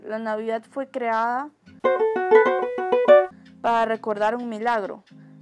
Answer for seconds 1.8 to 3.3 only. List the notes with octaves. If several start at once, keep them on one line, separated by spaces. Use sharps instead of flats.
F#4 C5
A4
F#4
A4 B4
F#4 C5
B4
F#4
B4
F#4 D5